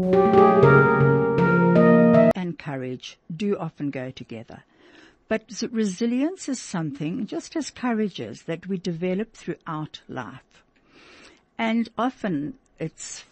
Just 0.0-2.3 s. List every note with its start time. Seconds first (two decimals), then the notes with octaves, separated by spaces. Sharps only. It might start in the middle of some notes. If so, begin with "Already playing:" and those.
Already playing: F#3
0.13 G4
0.25 A3
0.33 G4
0.38 G#4
0.63 C#3 A#4
1.00 C#3
1.38 F3 A#4
1.76 A#3 D#5
2.13 D#3 E5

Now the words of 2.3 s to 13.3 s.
and courage do often go together. But resilience is something, just as courage is, that we develop throughout life. And often it's